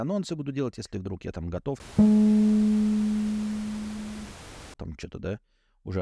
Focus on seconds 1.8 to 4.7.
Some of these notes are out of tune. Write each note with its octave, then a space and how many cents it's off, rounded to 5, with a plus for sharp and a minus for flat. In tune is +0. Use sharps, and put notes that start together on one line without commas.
G#3 +40